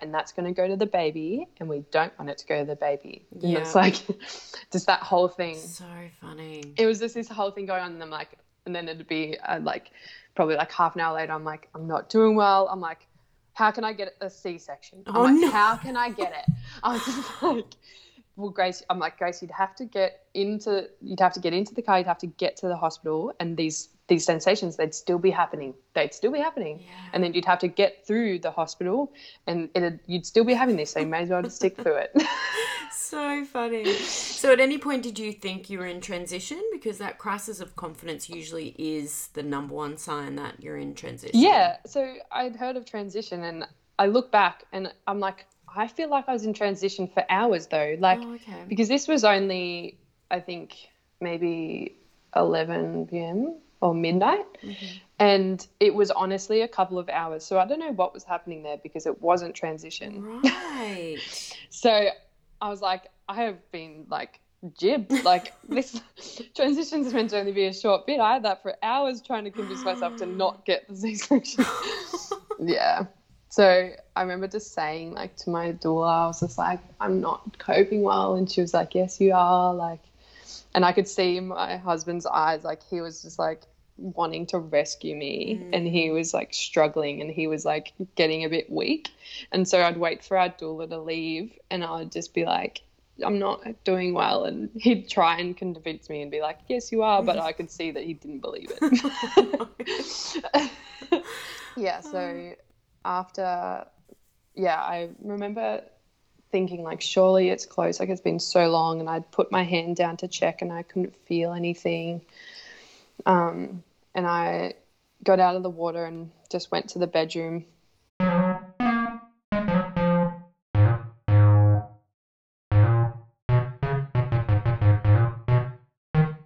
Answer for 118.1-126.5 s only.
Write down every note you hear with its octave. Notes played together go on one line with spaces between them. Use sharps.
F#3
F3
F#3
B3
A#3
G#3
F3
F#3
F3
G#2
A#2
G#2
G#2
A#2
B2
C#3
B2
A#2
G#2
A#2
G#2
G#2
A#2
B2
D#3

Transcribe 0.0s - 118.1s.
And that's going to go to the baby. And we don't want it to go to the baby. And yeah. it's like just that whole thing. So funny. It was just this whole thing going on. And I'm like, and then it'd be uh, like probably like half an hour later, I'm like, I'm not doing well. I'm like, how can I get a C section? I'm oh, like, no. how can I get it? I was just like, well, Grace, I'm like, Grace, you'd have to get into, you'd have to get into the car, you'd have to get to the hospital, and these these sensations, they'd still be happening. They'd still be happening, yeah. and then you'd have to get through the hospital, and it you'd still be having this. So you may as well just stick through it. so funny. So, at any point, did you think you were in transition? Because that crisis of confidence usually is the number one sign that you're in transition. Yeah. So I'd heard of transition, and I look back, and I'm like, I feel like I was in transition for hours though, like oh, okay. because this was only I think maybe 11 p.m. or midnight, mm-hmm. and it was honestly a couple of hours. So I don't know what was happening there because it wasn't transition. Right. so I was like, I have been like jibbed. Like this transition's is meant to only be a short bit. I had that for hours trying to convince myself to not get the C-section. yeah. So I remember just saying like to my doula, I was just like, I'm not coping well, and she was like, Yes, you are. Like, and I could see my husband's eyes, like he was just like wanting to rescue me, mm. and he was like struggling, and he was like getting a bit weak, and so I'd wait for our doula to leave, and I would just be like, I'm not doing well. And he'd try and convince me and be like, yes, you are. But I could see that he didn't believe it. yeah. So after, yeah, I remember thinking like, surely it's close. Like it's been so long, and I'd put my hand down to check, and I couldn't feel anything. Um, and I got out of the water and just went to the bedroom,